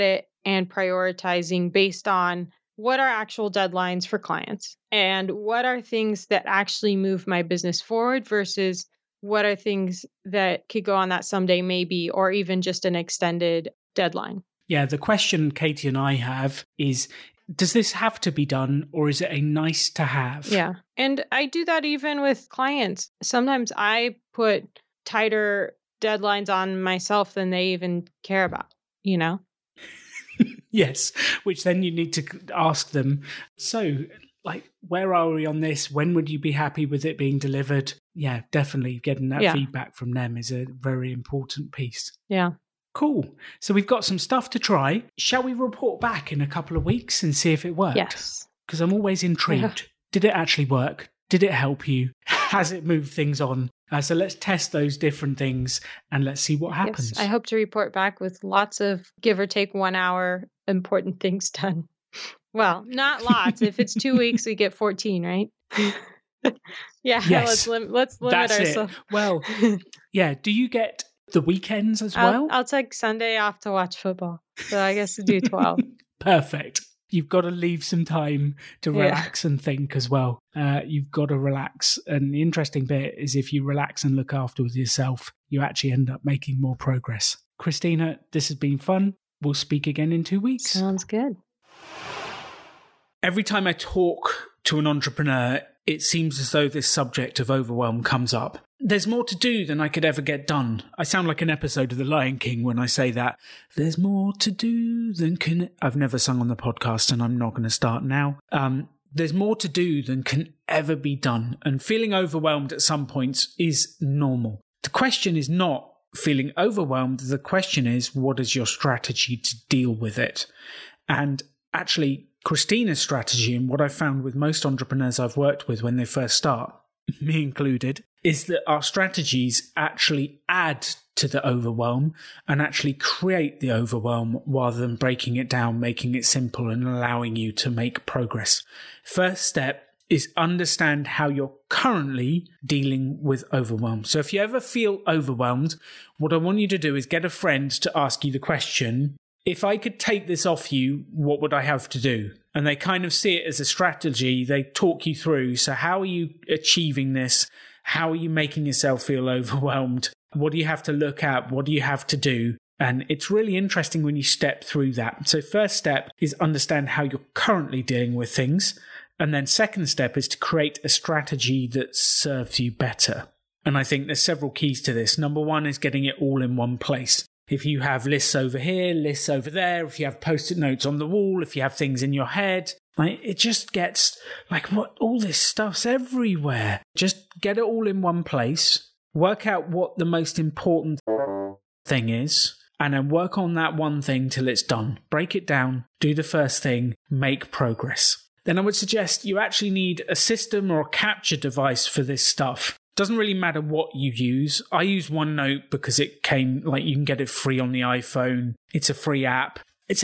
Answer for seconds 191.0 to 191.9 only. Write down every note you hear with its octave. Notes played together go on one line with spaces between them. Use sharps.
A2
C#3
G2